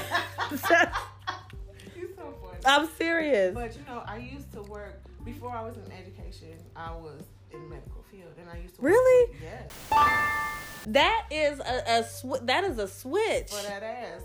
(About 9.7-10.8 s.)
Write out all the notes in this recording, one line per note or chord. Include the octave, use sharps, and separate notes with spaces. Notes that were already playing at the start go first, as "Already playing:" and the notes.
A5
D6
A6
C7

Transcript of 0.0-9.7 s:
So. I'm serious. But you know, I used to work before I was in education. I was in medical field, and I used to really. Yes.